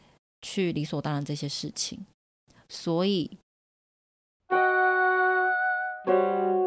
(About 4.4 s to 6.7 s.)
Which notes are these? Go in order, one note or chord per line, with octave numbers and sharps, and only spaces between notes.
F#4 D#5 F#5 G5
G3 F#4 C5 C#5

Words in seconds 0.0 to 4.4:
去理所当然这些事情，所以